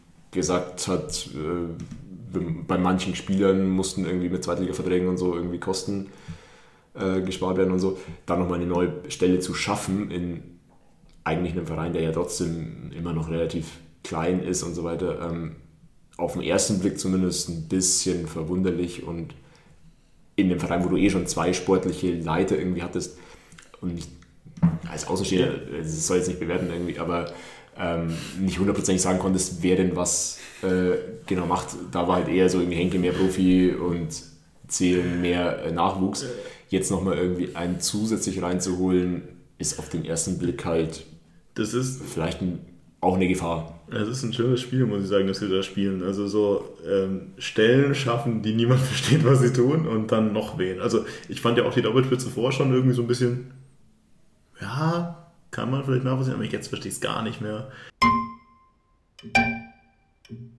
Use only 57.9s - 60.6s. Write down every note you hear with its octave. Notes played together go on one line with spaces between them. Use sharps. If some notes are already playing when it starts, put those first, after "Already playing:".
C6
G5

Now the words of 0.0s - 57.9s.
gesagt hat, äh, bei manchen Spielern mussten irgendwie mit Zweitliga-Verträgen und so irgendwie Kosten äh, gespart werden und so, da nochmal eine neue Stelle zu schaffen in eigentlich einem Verein, der ja trotzdem immer noch relativ klein ist und so weiter. Ähm, auf den ersten Blick zumindest ein bisschen verwunderlich und in dem Verein, wo du eh schon zwei sportliche Leiter irgendwie hattest und nicht als Außenstehender, das soll jetzt nicht bewerten irgendwie, aber ähm, nicht hundertprozentig sagen konntest, wer denn was äh, genau macht. Da war halt eher so irgendwie Henke mehr Profi und Zählen mehr äh, Nachwuchs. Jetzt nochmal irgendwie einen zusätzlich reinzuholen, ist auf den ersten Blick halt das ist vielleicht ein auch eine Gefahr. Es ist ein schönes Spiel, muss ich sagen, dass wir da spielen. Also so ähm, Stellen schaffen, die niemand versteht, was sie tun und dann noch wen. Also ich fand ja auch die Doppelspitze vor schon irgendwie so ein bisschen, ja, kann man vielleicht nachvollziehen, aber jetzt verstehe ich es gar nicht mehr.